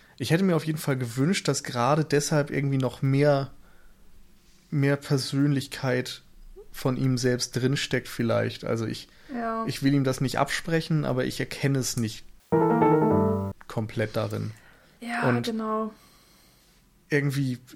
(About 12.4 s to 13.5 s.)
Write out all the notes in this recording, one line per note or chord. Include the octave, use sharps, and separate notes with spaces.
E3 A#4
A4
A#3 A#4
D#3 A4
A#4
A3 A4
G2